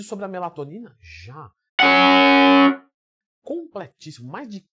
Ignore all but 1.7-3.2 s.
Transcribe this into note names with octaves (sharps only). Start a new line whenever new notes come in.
C#4 F#5